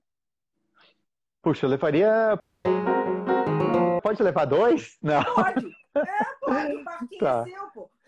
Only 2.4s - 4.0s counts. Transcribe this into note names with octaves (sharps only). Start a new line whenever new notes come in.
F#3 G#3
C4 F#4 A#4
F#3
C4 F#4 A#4
D#3 G#3
F#3
A#3 F4
F3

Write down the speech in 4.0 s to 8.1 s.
Pode levar dois? Não. Pode! É, o tá. é seu, pô.